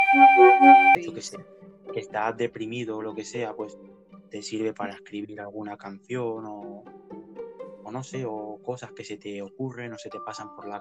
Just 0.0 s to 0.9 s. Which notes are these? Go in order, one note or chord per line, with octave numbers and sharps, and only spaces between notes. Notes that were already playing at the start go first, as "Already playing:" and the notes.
Already playing: G5
C#4
F#4 B4
C#4 G5